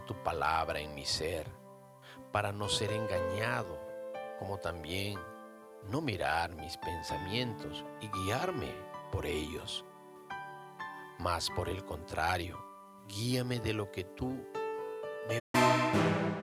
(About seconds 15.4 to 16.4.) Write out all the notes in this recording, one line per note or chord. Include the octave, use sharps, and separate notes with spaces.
B2 D#4 E5 A5 C6 D7
G#2 E3 G3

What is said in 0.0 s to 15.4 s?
tu palabra en mi ser, para no ser engañado, como también no mirar mis pensamientos y guiarme por ellos. Mas por el contrario, guíame de lo que tú me